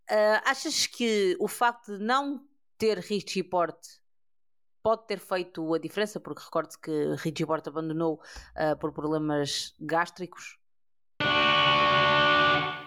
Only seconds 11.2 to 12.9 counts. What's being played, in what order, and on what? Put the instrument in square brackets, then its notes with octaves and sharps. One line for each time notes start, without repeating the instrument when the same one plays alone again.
[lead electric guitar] D4 F#4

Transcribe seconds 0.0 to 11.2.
achas que o facto de não ter Richie Porte pode ter feito a diferença, porque recordo que Richie Porte abandonou uh, por problemas gástricos.